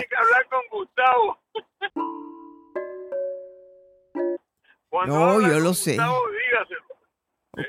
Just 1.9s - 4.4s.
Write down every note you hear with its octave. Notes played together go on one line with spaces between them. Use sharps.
D4 E4 A4 B5 C6
F#4 D5 D#5
C#5
D4 F4 C#5 D#5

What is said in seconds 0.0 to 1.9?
Que hablar con Gustavo.